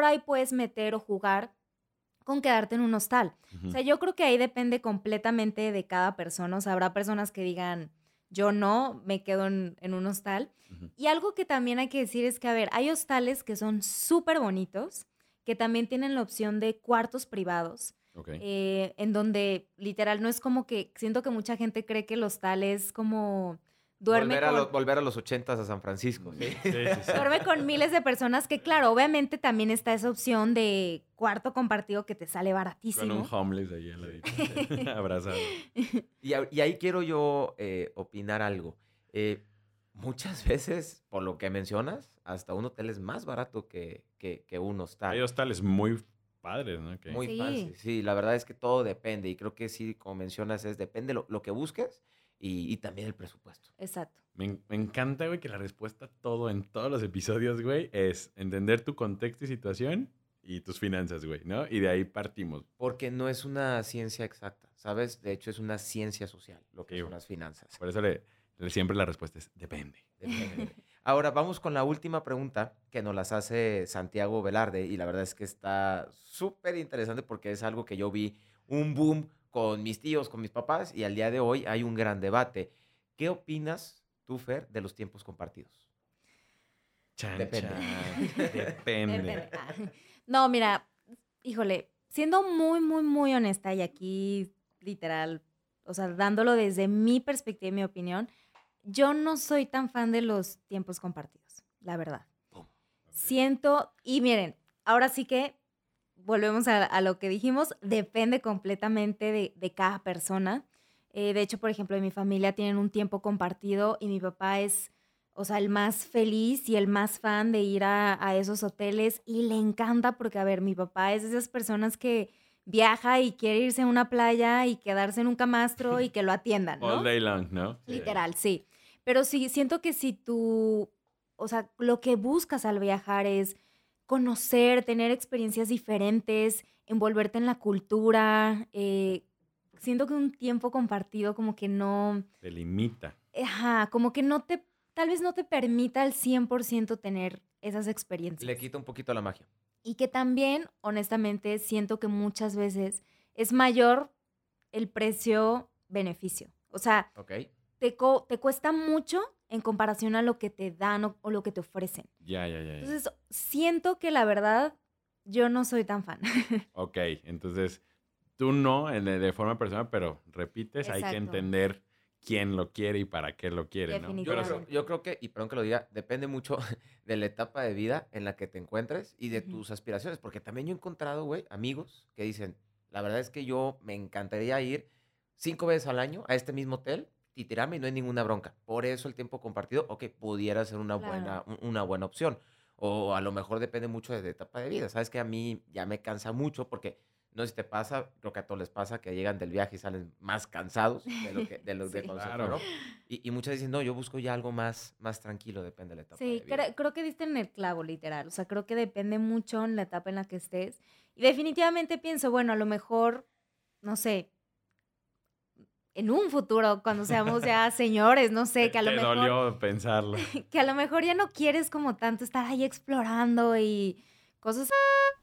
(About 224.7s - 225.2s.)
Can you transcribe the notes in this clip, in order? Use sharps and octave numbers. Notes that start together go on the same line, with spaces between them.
C#5